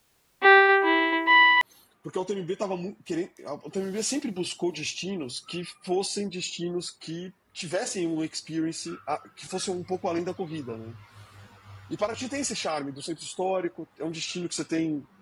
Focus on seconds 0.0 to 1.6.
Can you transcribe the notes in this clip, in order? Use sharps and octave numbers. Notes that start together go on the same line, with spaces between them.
G4
E4
B5